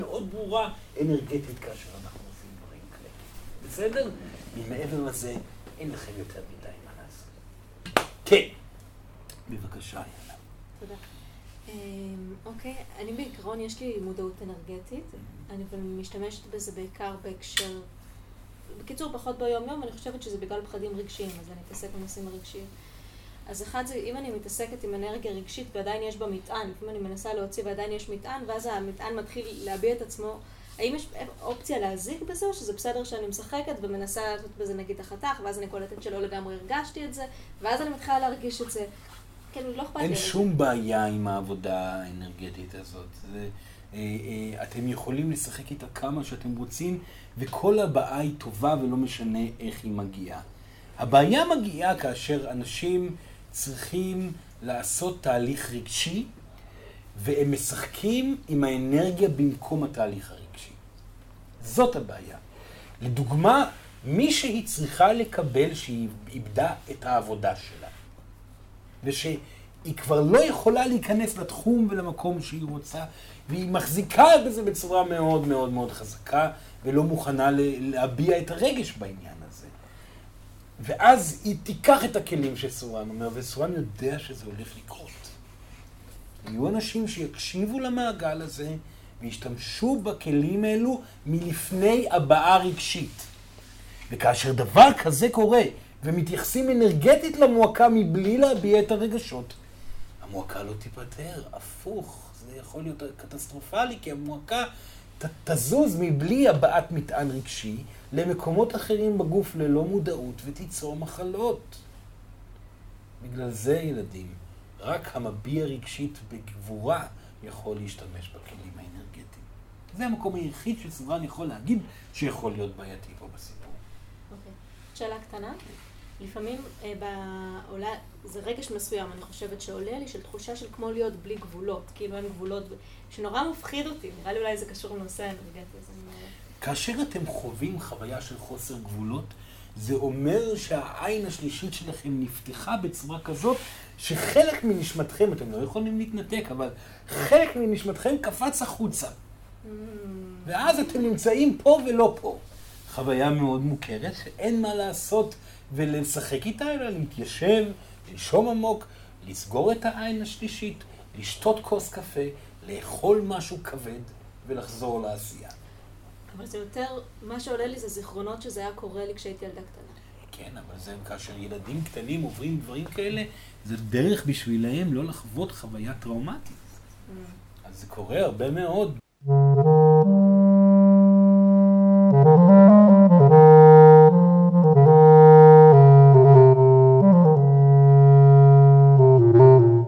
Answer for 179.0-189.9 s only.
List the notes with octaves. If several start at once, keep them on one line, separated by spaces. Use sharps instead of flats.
C#3
C#3
D#3
G3
C#3
D#3
F3
G3
G#3
G3
F3
C#3
D#3
F3
F3
D#3
C#3
D#3
C#3
C3
C#3
C3
C3
G3
F3
D#3
C#3
C3
A#2
A#2
C3
A#2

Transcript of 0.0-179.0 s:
מאוד ברורה אנרגטית כאשר אנחנו עושים דברים כאלה. בסדר? ממעבר לזה, אין לכם יותר מדי מה לעשות. כן. בבקשה, יאללה. תודה. אמ, אוקיי, אני בעיקרון יש לי מודעות אנרגטית, אני אבל משתמשת בזה בעיקר בהקשר, בקיצור פחות ביום יום, אני חושבת שזה בגלל פחדים רגשיים, אז אני אתעסק בנושאים הרגשיים. אז אחד זה, אם אני מתעסקת עם אנרגיה רגשית ועדיין יש בה מטען, לפעמים אני מנסה להוציא ועדיין יש מטען, ואז המטען מתחיל להביע את עצמו, האם יש אופציה להזיק בזה, או שזה בסדר שאני משחקת ומנסה לעשות בזה נגיד החתך, ואז אני קולטת שלא לגמרי הרגשתי את זה, ואז אני מתחילה להרגיש את זה. כן, לא אכפת לי. אין שום בעיה עם העבודה האנרגטית הזאת. זה, אה, אה, אתם יכולים לשחק איתה כמה שאתם רוצים, וכל הבעה היא טובה ולא משנה איך היא מגיעה. הבעיה מגיעה כאשר אנשים צריכים לעשות תהליך רגשי, והם משחקים עם האנרגיה במקום התהליך הרגשי. זאת הבעיה. לדוגמה, מי שהיא צריכה לקבל שהיא איבדה את העבודה שלה. ושהיא כבר לא יכולה להיכנס לתחום ולמקום שהיא רוצה, והיא מחזיקה בזה בצורה מאוד מאוד מאוד חזקה, ולא מוכנה להביע את הרגש בעניין הזה. ואז היא תיקח את הכלים שסורן אומר, וסורן יודע שזה הולך לקרות. יהיו אנשים שיקשיבו למעגל הזה וישתמשו בכלים האלו מלפני הבעה רגשית. וכאשר דבר כזה קורה, ומתייחסים אנרגטית למועקה מבלי להביע את הרגשות, המועקה לא תיפתר, הפוך, זה יכול להיות קטסטרופלי, כי המועקה ת, תזוז מבלי הבעת מטען רגשי למקומות אחרים בגוף ללא מודעות ותיצור מחלות. בגלל זה, ילדים, רק המביע רגשית בגבורה יכול להשתמש בכלים האנרגטיים. זה המקום היחיד שסורן יכול להגיד שיכול להיות בעייתי פה בסיפור. אוקיי. שאלה קטנה. לפעמים אה, בעולה, זה רגש מסוים, אני חושבת שעולה לי, של תחושה של כמו להיות בלי גבולות, כאילו אין גבולות, שנורא מפחיד אותי, נראה לי אולי זה קשור לנושא האנרגטי. הזה. כאשר אתם חווים חוויה של חוסר גבולות, זה אומר שהעין השלישית שלכם נפתחה בצורה כזאת שחלק מנשמתכם, אתם לא יכולים להתנתק, אבל חלק מנשמתכם קפץ החוצה. ואז אתם נמצאים פה ולא פה. חוויה מאוד מוכרת, שאין מה לעשות ולשחק איתה, אלא להתיישב, לנשום עמוק, לסגור את העין השלישית, לשתות כוס קפה, לאכול משהו כבד ולחזור לעשייה. אבל זה יותר, מה שעולה לי זה זיכרונות שזה היה קורה לי כשהייתי ילדה קטנה. כן, אבל זה כאשר ילדים קטנים עוברים דברים כאלה, זה דרך בשבילהם לא לחוות חוויה טראומטית. Mm. אז זה קורה הרבה מאוד